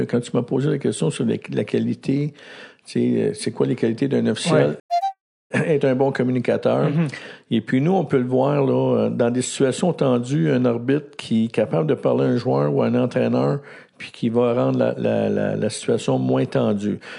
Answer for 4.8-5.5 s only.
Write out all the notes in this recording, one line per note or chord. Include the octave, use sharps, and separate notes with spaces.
F5
G5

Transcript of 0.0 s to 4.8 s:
euh, quand tu m'as posé la question sur la, la qualité. Euh, C'est quoi les qualités d'un officiel?